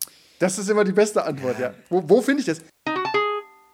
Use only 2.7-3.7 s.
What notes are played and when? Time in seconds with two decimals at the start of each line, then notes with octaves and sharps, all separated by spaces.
2.86 D#4
2.96 F#4
3.05 A5
3.14 G#4